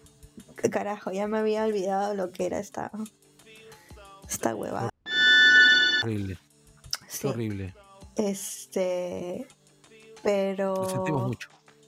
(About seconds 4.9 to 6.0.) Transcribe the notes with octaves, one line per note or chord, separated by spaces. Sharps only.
F#6 A6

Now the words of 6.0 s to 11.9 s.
Horrible, Sí, horrible. este, pero... Lo sentimos mucho.